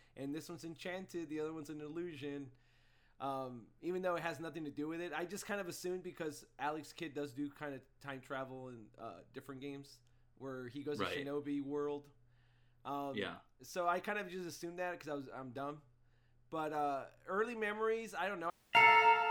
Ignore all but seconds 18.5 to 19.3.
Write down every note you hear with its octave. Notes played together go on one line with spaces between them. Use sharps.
A4 F5 A#5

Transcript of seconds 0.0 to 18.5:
and this one's enchanted, the other one's an illusion. Um, even though it has nothing to do with it, I just kind of assumed because Alex Kidd does do kind of time travel in uh, different games where he goes Right. to Shinobi World. Um, Yeah. So I kind of just assumed that because I was I'm dumb. But uh, early memories, I don't know.